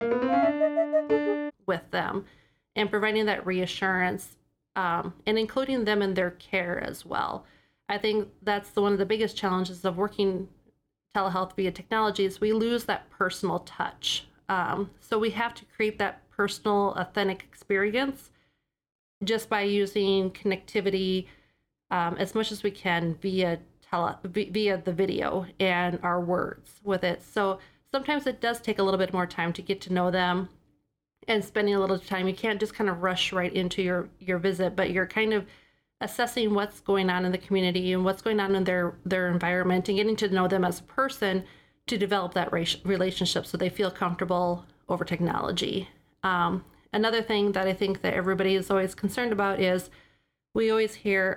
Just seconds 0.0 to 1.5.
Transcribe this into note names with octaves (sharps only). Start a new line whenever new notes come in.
A#3
B3
C4
C#4 F5
D4 E5
D#5
E5
D#5
D4 A4
G#4